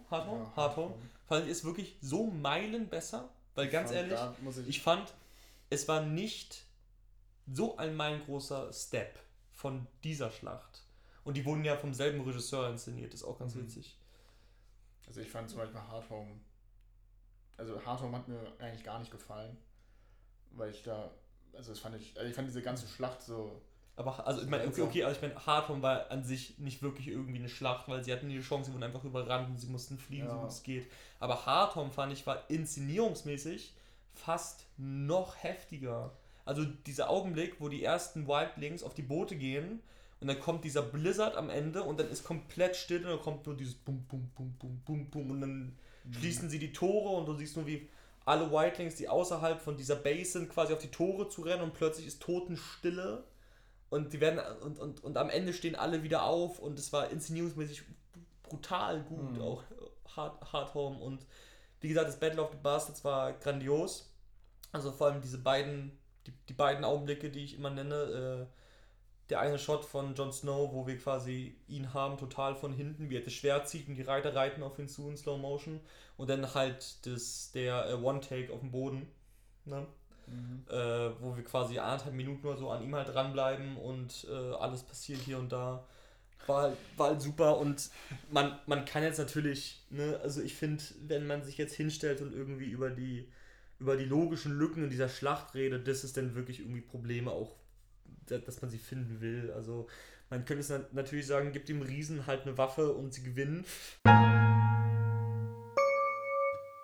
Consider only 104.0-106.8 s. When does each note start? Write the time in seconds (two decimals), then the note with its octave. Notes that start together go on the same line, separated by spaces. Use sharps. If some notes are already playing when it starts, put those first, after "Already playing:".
104.05 A2 A#3 A#4 G#5
105.77 C#5 D6 C#7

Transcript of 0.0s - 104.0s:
Hardhome? Ja, Hardhome. Fandet ihr es wirklich so Meilen besser? Weil ganz ehrlich, ich, ich fand, es war nicht so ein meilengroßer Step von dieser Schlacht. Und die wurden ja vom selben Regisseur inszeniert, ist auch ganz mhm. witzig. Also ich fand zum Beispiel Hard Home, also Hard Home hat mir eigentlich gar nicht gefallen, weil ich da, also das fand ich, also ich fand diese ganze Schlacht so. Aber also ich meine, okay, okay, also ich meine, Hard Home war an sich nicht wirklich irgendwie eine Schlacht, weil sie hatten die Chance, sie wurden einfach überrannt und sie mussten fliegen, ja. so gut es geht. Aber Hard Home fand ich war inszenierungsmäßig fast noch heftiger. Also dieser Augenblick, wo die ersten Wildlings auf die Boote gehen und dann kommt dieser Blizzard am Ende und dann ist komplett still und dann kommt nur dieses Bum, Bum, Bum, Bum, Bum, Bum und dann mhm. schließen sie die Tore und du siehst nur, wie alle Whitelings, die außerhalb von dieser Base sind, quasi auf die Tore zu rennen und plötzlich ist Totenstille und die werden und, und, und am Ende stehen alle wieder auf und es war inszenierungsmäßig brutal gut, mhm. auch Hard, Hard Home und wie gesagt, das Battle of the Bastards war grandios. Also vor allem diese beiden, die, die beiden Augenblicke, die ich immer nenne, äh, der eine Shot von Jon Snow, wo wir quasi ihn haben, total von hinten, wie er das Schwert zieht und die Reiter reiten auf ihn zu in Slow Motion. Und dann halt das, der äh, One-Take auf dem Boden. Ne? Mhm. Äh, wo wir quasi anderthalb Minuten nur so an ihm halt dranbleiben und äh, alles passiert hier und da. War halt, war halt super und man, man kann jetzt natürlich, ne, also ich finde, wenn man sich jetzt hinstellt und irgendwie über die, über die logischen Lücken in dieser Schlacht redet, das ist dann wirklich irgendwie Probleme auch dass man sie finden will. Also man könnte es natürlich sagen, gibt dem Riesen halt eine Waffe und sie gewinnen.